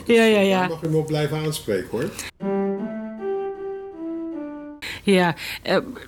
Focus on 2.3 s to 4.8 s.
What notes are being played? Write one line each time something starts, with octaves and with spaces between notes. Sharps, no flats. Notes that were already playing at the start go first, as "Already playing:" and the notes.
G3
A3
G4
G4
E4
D4